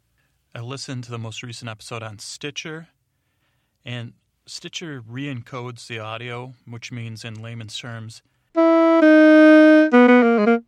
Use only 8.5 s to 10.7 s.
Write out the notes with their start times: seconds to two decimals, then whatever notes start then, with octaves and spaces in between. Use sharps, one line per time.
8.57 E4
9.02 D#4
9.93 B3
10.08 B3
10.23 A#3
10.38 G#3
10.46 A#3